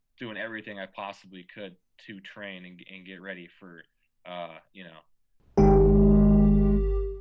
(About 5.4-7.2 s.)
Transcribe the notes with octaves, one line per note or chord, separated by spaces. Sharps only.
G1 D#3 G#3 G4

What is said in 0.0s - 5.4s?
doing everything I possibly could to train and, and get ready for, uh, you know,